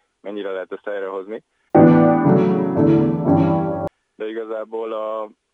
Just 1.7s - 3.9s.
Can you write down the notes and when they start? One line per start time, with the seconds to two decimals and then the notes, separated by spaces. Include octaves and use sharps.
1.75 A2 E3 B3 D4 G4
2.24 C#3 F#3 A3
2.75 E2 D3 A3 E4
3.25 G2 E3 G3 C#4